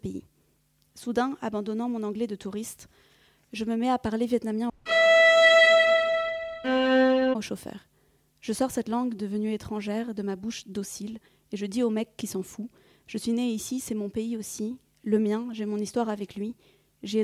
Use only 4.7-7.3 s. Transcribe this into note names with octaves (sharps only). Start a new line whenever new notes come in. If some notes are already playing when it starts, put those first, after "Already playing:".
E5
C4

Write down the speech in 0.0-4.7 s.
pays. Soudain, abandonnant mon anglais de touriste, je me mets à parler vietnamien